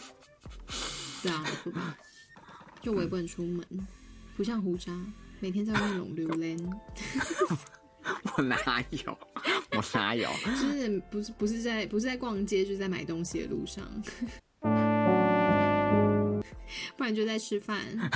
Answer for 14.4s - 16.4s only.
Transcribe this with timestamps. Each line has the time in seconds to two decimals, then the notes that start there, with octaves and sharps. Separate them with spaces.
14.64 A2 D4
15.05 F#3 C#4 F#4
15.48 G#1
15.90 G#2 G#3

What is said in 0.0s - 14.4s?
对啊，没错吧？就我也不能出门，不像胡渣，每天在外面拢溜 连，我哪有？我哪有？就是不是不是在不是在逛街，就是在买东西的路上，